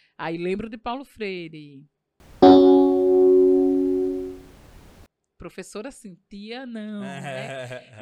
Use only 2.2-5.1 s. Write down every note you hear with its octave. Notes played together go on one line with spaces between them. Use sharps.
C#4 F#4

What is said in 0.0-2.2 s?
Aí lembro de Paulo Freire.